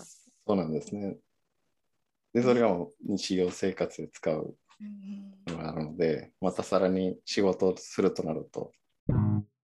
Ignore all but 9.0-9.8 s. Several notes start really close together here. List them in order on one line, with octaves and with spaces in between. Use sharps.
D3 B2 D#3 G#2